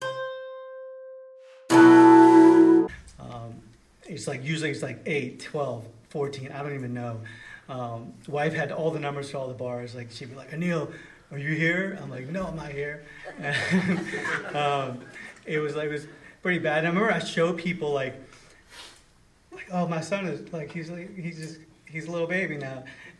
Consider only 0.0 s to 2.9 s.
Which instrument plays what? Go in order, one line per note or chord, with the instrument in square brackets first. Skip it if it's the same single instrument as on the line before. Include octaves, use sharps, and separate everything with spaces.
[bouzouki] C5
[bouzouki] B2 F#3 A4 [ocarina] E4